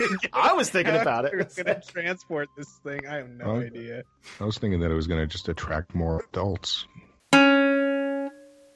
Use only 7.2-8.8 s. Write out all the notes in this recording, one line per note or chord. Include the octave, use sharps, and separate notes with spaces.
C#4